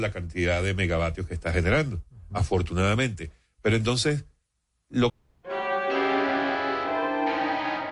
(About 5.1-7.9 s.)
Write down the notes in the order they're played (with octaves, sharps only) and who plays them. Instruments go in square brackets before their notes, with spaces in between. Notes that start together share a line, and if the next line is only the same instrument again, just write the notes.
[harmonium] G3 [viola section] F#4 G4 [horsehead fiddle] C#5
[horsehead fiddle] C#4 [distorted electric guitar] E4 F4 [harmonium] G#4 B4 D#5
[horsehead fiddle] D4 G5 [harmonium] E4 [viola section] A#4 C5 A5
[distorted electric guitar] B3 C#4 [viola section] D#4